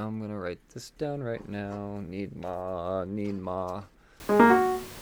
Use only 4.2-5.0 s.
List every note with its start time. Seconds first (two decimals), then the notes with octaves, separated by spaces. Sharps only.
4.29 G#3
4.39 A#3
4.50 F#4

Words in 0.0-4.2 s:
I'm gonna write this down right now. Need ma, need ma.